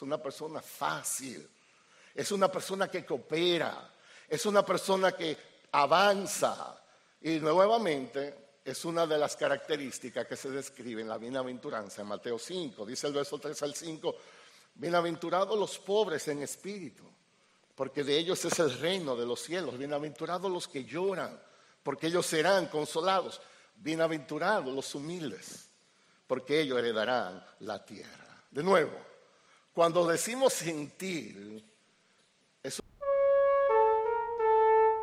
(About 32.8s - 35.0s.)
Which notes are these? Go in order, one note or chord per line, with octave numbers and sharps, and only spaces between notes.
C#5
A4
A#4
A4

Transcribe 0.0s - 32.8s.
una persona fácil, es una persona que coopera, es una persona que avanza. Y nuevamente es una de las características que se describe en la bienaventuranza en Mateo 5. Dice el verso 3 al 5, bienaventurados los pobres en espíritu, porque de ellos es el reino de los cielos. Bienaventurados los que lloran, porque ellos serán consolados. Bienaventurados los humildes, porque ellos heredarán la tierra. De nuevo, cuando decimos sentir, es